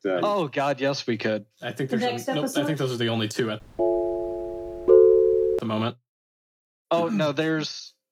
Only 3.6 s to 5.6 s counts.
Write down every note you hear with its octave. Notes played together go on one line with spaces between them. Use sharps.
F4 A4 C#5 E5 G#5
F#4 A4 C5